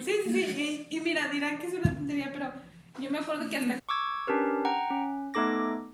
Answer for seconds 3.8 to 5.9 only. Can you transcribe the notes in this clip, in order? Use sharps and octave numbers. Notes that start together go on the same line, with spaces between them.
C#6 D6 E6 G#6
C#4 D4 G4 A#4 B4
F#5 G5 A#5
C#4
A3 B3 D#4 A4 D6 A#6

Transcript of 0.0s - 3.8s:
Sí, sí, sí. Y, y mira, dirán que es una tontería, pero yo me acuerdo que hasta